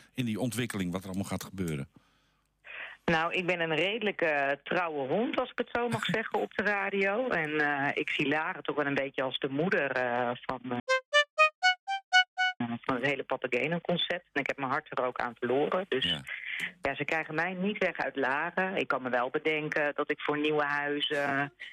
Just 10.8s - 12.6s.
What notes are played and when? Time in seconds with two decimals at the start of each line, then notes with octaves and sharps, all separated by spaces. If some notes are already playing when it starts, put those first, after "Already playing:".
10.88 C5
11.13 D5
11.38 D#5
11.63 F#5
11.88 G5
12.13 F#5
12.38 F#5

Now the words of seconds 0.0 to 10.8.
in die ontwikkeling, wat er allemaal gaat gebeuren? Nou, ik ben een redelijk eh, trouwe hond, als ik het zo mag zeggen, op de radio. En eh, ik zie Lara toch wel een beetje als de moeder eh, van,